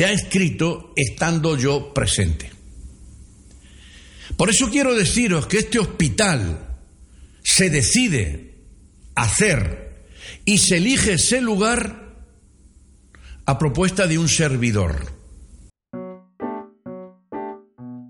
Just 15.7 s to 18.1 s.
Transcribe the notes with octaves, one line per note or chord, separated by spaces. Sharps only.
F#3
A3 D4 G4
F#3
A3 D4 G4
B2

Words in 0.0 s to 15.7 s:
ha escrito estando yo presente. Por eso quiero deciros que este hospital se decide hacer y se elige ese lugar a propuesta de un servidor.